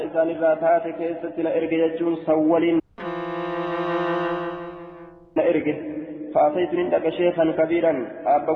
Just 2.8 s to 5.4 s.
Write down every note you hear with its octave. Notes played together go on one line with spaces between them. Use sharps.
E3 F3